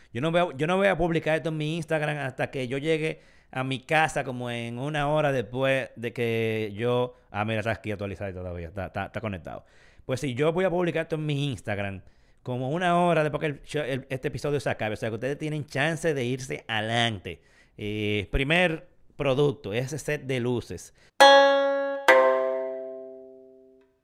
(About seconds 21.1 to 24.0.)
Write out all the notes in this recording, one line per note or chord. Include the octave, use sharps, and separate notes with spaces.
C#4
C3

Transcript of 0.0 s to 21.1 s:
Yo no, voy a, yo no voy a publicar esto en mi Instagram hasta que yo llegue a mi casa como en una hora después de que yo... Ah, mira, está aquí actualizado todavía, está, está, conectado. Pues si yo voy a publicar esto en mi Instagram como una hora después que este episodio se acabe. O sea, que ustedes tienen chance de irse adelante. Eh, primer producto, ese set de luces.